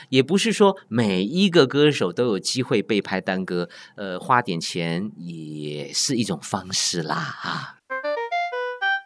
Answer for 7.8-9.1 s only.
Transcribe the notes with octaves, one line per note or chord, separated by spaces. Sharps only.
C5
D5
A#4
F5
B4
G5